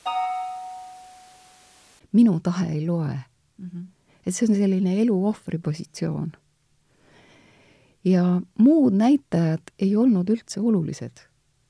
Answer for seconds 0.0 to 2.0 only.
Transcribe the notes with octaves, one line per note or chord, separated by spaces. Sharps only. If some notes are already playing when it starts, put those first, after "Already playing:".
F#5 A#5 D#6 E6